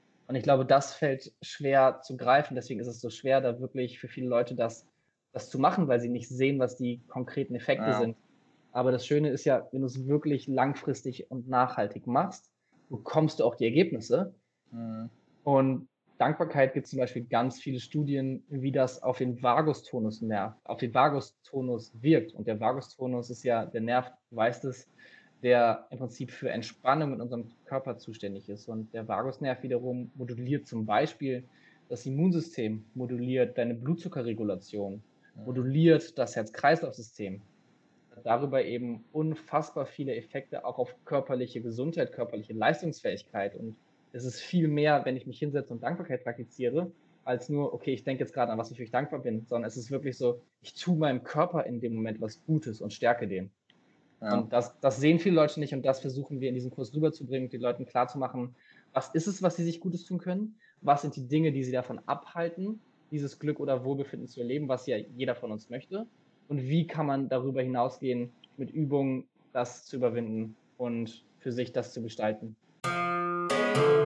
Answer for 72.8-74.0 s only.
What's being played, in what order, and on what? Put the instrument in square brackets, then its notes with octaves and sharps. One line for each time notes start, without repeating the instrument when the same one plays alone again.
[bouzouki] F3
G#3 B3 C#4
D3 E3 F3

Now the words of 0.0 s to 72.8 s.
Und ich glaube, das fällt schwer zu greifen, deswegen ist es so schwer, da wirklich für viele Leute das, das zu machen, weil sie nicht sehen, was die konkreten Effekte ja. sind. Aber das Schöne ist ja, wenn du es wirklich langfristig und nachhaltig machst, bekommst du auch die Ergebnisse. Mhm. Und Dankbarkeit gibt es zum Beispiel ganz viele Studien, wie das auf den Vagustonus nervt, auf den Vagustonus wirkt. Und der Vagustonus ist ja der Nerv, du weißt es, der im Prinzip für Entspannung in unserem Körper zuständig ist. Und der Vagusnerv wiederum moduliert zum Beispiel das Immunsystem, moduliert deine Blutzuckerregulation, moduliert das Herz-Kreislauf-System. Darüber eben unfassbar viele Effekte auch auf körperliche Gesundheit, körperliche Leistungsfähigkeit und es ist viel mehr, wenn ich mich hinsetze und Dankbarkeit praktiziere, als nur, okay, ich denke jetzt gerade an was, ich dankbar bin, sondern es ist wirklich so, ich tue meinem Körper in dem Moment was Gutes und stärke den. Ja. Und das, das sehen viele Leute nicht und das versuchen wir in diesem Kurs rüberzubringen, den Leuten klarzumachen, was ist es, was sie sich Gutes tun können, was sind die Dinge, die sie davon abhalten, dieses Glück oder Wohlbefinden zu erleben, was ja jeder von uns möchte und wie kann man darüber hinausgehen, mit Übungen das zu überwinden und für sich das zu gestalten.